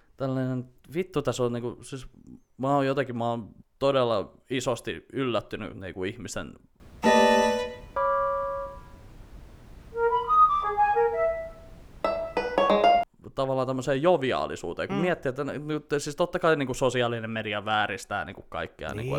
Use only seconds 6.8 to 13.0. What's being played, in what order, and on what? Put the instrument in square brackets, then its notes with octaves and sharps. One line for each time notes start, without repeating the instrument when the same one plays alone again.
[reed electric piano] A3 A#3 G4 [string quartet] B4 [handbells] D5 D#5 A5
[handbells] C#5 B5 D6 F6
[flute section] A#4
B5
D#6
D6
G#4
G#5
A#4
E5
[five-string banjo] E5
B4
C#5
G#3
F5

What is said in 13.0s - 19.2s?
tavallaan tämmöiseen joviaalisuuteen, kun mm. miettii, että nyt, siis totta kai niinku sosiaalinen media vääristää niinku kaikkea, niin, niinku, että